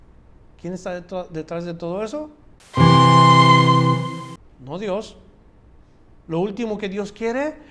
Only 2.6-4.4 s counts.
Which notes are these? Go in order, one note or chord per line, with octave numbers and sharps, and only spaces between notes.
C3 E3 C6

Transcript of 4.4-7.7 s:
No Dios. Lo último que Dios quiere